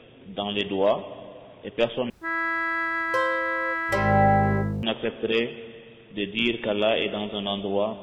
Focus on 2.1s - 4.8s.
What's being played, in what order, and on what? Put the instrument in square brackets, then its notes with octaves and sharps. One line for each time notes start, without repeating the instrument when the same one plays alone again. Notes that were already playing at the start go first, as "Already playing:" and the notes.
[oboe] E4
[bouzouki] C5
[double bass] G#1 [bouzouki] G3 C4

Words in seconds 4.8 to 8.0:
n'accepterait de dire qu'Allah est dans un endroit